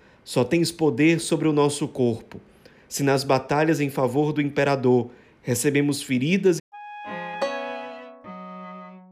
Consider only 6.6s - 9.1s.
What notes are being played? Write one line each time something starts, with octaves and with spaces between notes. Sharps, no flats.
G#5
F3 G#3
B3 C#4 C#5 E5
F#3 D#5